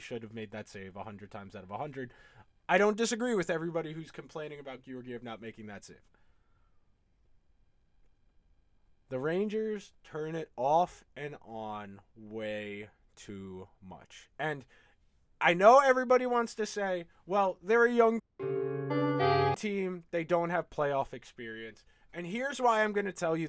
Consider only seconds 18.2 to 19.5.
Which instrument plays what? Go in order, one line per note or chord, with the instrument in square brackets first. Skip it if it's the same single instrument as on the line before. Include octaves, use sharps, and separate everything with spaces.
[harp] C#3 C#4 [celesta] G4 A4
[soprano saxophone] D4 [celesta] B4
[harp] G2 [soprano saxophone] G4 [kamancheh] G#4 [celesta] F5